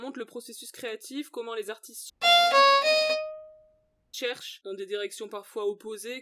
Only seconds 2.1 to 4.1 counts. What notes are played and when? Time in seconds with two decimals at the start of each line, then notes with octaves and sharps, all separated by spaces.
2.23 F5
2.53 C#5
2.83 D#5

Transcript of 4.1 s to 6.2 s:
cherchent dans des directions parfois opposées